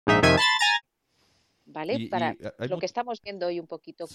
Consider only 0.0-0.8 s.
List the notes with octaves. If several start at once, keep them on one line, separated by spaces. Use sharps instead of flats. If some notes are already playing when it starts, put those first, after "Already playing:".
A#1 G#2 D#4 E5
F2 C3 D#3 E5 G#5 G#6
A5 B5 C6 A6
G#5 A#5 A6